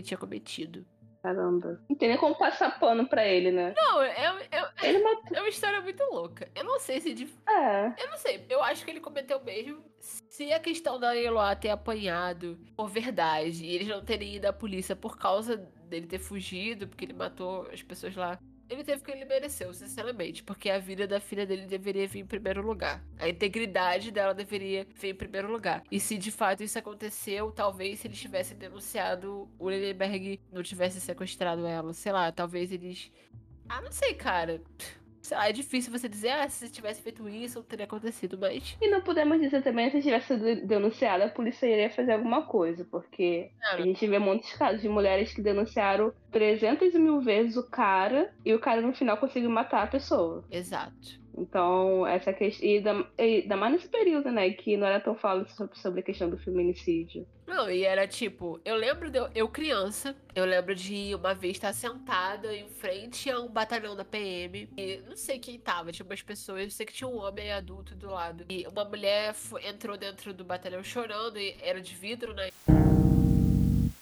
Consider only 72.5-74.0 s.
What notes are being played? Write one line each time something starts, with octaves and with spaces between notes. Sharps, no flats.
F#1 B1 D#3